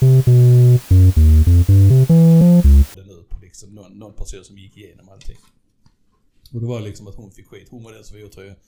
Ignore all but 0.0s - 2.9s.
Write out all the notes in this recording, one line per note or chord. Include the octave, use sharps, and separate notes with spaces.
C3
B2
F#2
D#2
F2
G2
C3
E3
F3
C#2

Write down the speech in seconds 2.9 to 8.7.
det nu på liksom någon, någon person som gick igenom allting. Och det var liksom att hon fick skit. Hon var den som var otrogen.